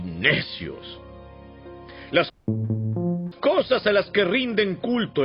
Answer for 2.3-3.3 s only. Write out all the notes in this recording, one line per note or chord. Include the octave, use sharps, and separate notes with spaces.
A2
A2
F3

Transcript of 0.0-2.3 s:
necios. Las